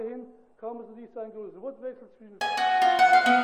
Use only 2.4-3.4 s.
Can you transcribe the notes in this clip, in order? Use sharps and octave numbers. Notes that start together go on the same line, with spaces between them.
G#5
F#4
F4
F#5
F5
B3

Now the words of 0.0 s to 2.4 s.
hin, kam es natürlich zu einem großen Wortwechsel zwischen